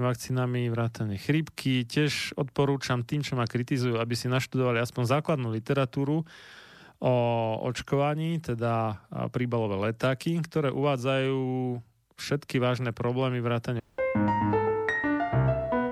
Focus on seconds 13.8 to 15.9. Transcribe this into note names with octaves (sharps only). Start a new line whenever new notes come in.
C5
G#2
A#5
G#2
A4
A4
A#6
D4
F5
C2
E5
B3